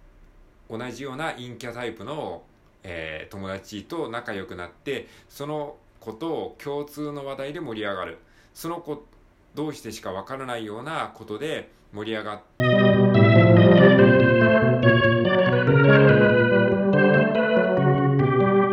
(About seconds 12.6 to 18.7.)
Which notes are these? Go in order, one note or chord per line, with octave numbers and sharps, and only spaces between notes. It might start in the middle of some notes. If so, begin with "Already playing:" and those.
Already playing: B2 D#5
G3
B2
A2 E5
F3
G3 D#5
D#5
C3 D5
A#2 C5
A#2
A3
B2
A#2 C#5
A#2
F#3 D5
C#5
B2
B4
C#3 A#4
G#3 C#5
C5
A#2 B4
A#2
G3
G3
D3 C5
A3
A3 B4
F#3
C#3 F#4
C#3
B2 G4
G3